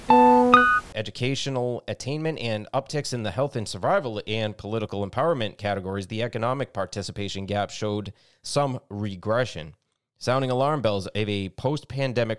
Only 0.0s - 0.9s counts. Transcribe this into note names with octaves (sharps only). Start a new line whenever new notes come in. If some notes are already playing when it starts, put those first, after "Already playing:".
B3 A5
D#6 F#6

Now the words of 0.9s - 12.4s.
educational attainment and upticks in the health and survival and political empowerment categories, the economic participation gap showed some regression, sounding alarm bells of a post pandemic